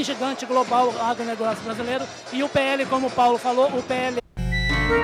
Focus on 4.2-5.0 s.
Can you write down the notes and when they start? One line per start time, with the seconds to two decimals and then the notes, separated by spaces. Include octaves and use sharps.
4.37 G1 B2 F3
4.52 B6
4.69 D3 A3 A#3
4.88 D2 C4 A#4 C#7